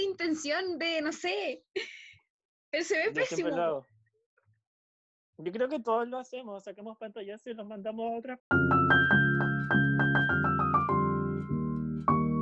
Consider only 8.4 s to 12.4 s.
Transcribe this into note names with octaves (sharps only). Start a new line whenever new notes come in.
F2 C#3 F#3 F6
E6
G6
C#2 C#3 F3 G6
G6
C#2 C#3 F3 G6
G6
G6
F2 D3 G3 F6
E6
D#6
D6
F2 D3 G3 C6
D#2 D#3 G3
D#2 D#3 G3 C#6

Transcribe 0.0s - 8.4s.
intención de, no sé. Pero se ve yo pésimo. Yo creo que todos lo hacemos, sacamos pantallazos y los mandamos a otras